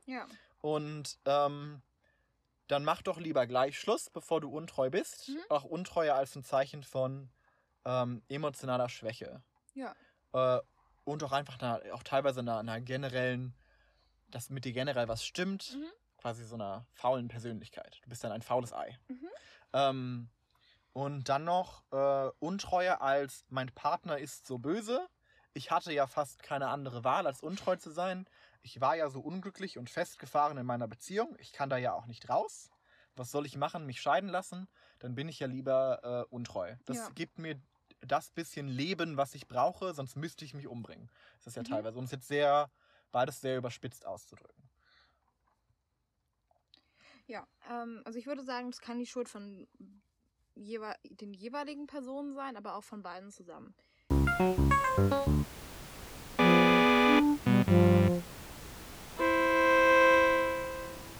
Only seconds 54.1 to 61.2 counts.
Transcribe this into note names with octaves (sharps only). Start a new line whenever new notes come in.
C#2
F5
F#3
C#2
C#5
C5
G2
C#4
D2
F3 B3 G#4 D5
D4
B2 G3
G2 F3
E4 C5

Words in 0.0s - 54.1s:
Ja. Und ähm, dann mach doch lieber gleich Schluss, bevor du untreu bist. Mhm. Auch Untreue als ein Zeichen von ähm, emotionaler Schwäche. Ja. Äh, und auch einfach einer, auch teilweise einer, einer generellen, dass mit dir generell was stimmt, Mhm. Quasi so einer faulen Persönlichkeit. Du bist dann ein faules Ei. Mhm. Ähm, und dann noch äh, Untreue als mein Partner ist so böse. Ich hatte ja fast keine andere Wahl, als untreu zu sein. Ich war ja so unglücklich und festgefahren in meiner Beziehung. Ich kann da ja auch nicht raus. Was soll ich machen? Mich scheiden lassen? Dann bin ich ja lieber äh, untreu. Das Ja. gibt mir das bisschen Leben, was ich brauche, sonst müsste ich mich umbringen. Das ist ja Mhm. teilweise. Und es ist jetzt sehr, beides sehr überspitzt auszudrücken. Ja. Ähm, also ich würde sagen, das kann die Schuld von jewe den jeweiligen Personen sein, aber auch von beiden zusammen.